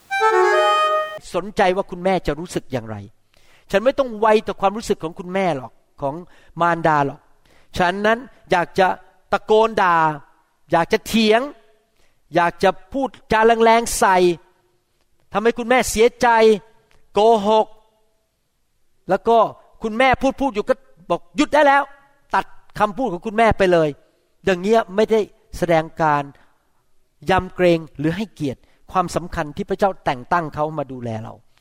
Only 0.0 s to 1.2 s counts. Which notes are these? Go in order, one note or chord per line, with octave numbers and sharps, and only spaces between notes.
G5
A4
F#4
G#4
D#5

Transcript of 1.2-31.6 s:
สนใจว่าคุณแม่จะรู้สึกอย่างไรฉันไม่ต้องไวต่อความรู้สึกของคุณแม่หรอกของมารดาหรอกฉันนั้นอยากจะตะโกนด่าอยากจะเถียงอยากจะพูดจาแรงๆใส่ทำให้คุณแม่เสียใจโกหกแล้วก็คุณแม่พูดพูดอยู่ก็บอกหยุดได้แล้วตัดคำพูดของคุณแม่ไปเลยอย่างเงี้ยไม่ได้แสดงการยำเกรงหรือให้เกียรติความสำคัญที่พระเจ้าแต่งตั้งเขามาดูแลเรา